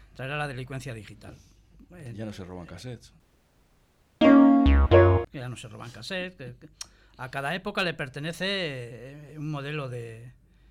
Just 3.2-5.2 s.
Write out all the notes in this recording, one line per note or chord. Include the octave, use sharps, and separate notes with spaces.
A#3 C#4 D#4
C#2
F#2 F4 A#4 C#5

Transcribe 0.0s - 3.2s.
traerá la delincuencia digital. Ya no se roban cassettes.